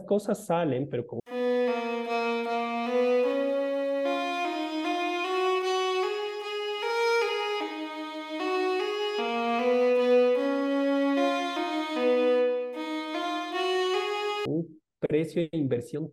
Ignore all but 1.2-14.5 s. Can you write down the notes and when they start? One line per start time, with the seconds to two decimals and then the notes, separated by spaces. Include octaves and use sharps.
1.28 B3
1.68 A#3
2.07 A#3
2.47 A#3
2.86 B3
3.26 C#4
4.05 F4
4.45 D#4
4.85 F4
5.24 F#4
5.64 F#4
6.02 G#4
6.43 G#4
6.82 A#4
7.21 G#4
7.61 D#4
8.40 F#4
8.80 G#4
9.19 A#3
9.59 B3
9.98 B3
10.37 C#4
11.17 F4
11.56 D#4
11.96 B3
12.75 D#4
13.14 F4
13.54 F#4
13.93 G#4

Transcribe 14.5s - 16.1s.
un precio de inversión